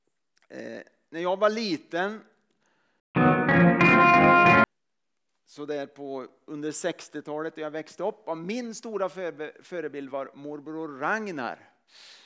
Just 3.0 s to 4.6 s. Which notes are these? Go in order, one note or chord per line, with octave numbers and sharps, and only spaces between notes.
D#3 F#3 B3
F3 A#3 C#4
D3 F#3 A3 C4 F4
D#3 G#3 C4 F4
F#3 A3 C#4 F4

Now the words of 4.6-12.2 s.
så där på, under 60-talet när jag växte upp, och min stora förebild var morbror Ragnar.